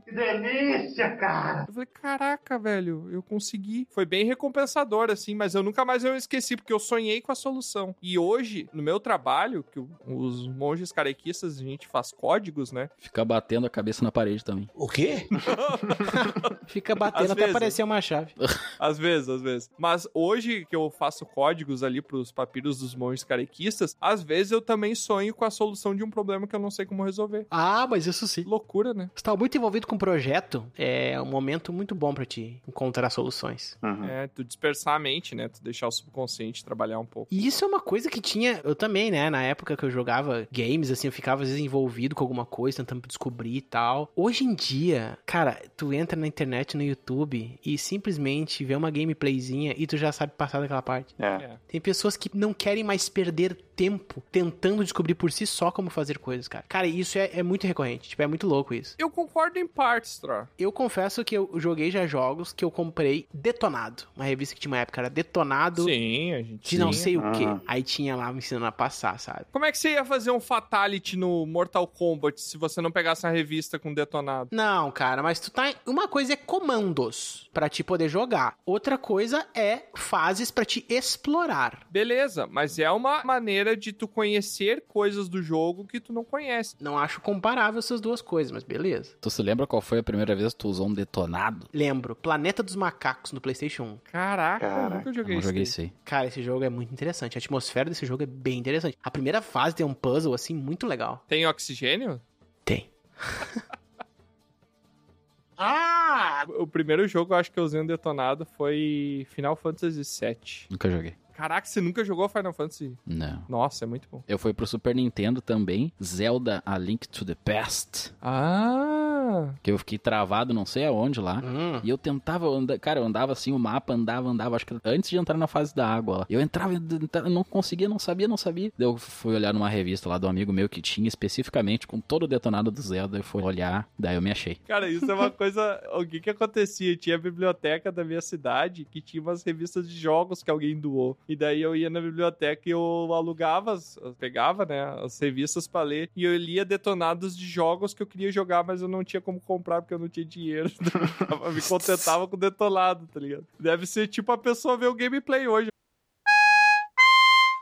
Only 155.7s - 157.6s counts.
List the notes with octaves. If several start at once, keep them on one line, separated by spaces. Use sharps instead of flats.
G#5
C6